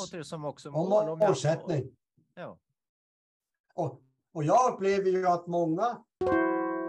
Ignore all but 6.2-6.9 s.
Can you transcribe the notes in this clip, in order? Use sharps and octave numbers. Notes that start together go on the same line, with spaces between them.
F#4
C5
E4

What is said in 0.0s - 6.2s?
låter det som också. och Mål, om jag- målsättning. Ja. Och, och jag upplever ju att många